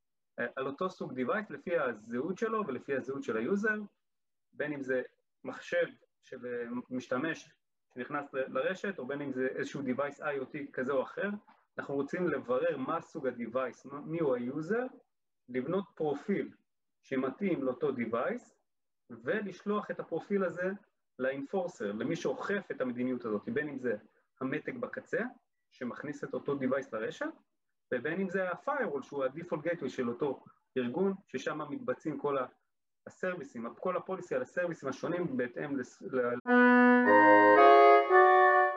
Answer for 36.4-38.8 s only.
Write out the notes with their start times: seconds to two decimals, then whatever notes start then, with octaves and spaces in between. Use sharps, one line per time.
36.47 B3
37.05 G#2 C5 A#5
37.56 F4 G#4 C#5
38.08 F#4 D5